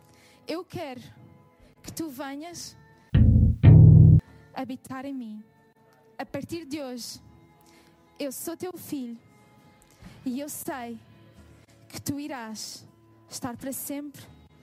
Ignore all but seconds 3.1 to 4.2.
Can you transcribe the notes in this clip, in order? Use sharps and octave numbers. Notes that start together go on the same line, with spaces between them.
E1 A1
A1 F#2 A#2 D#3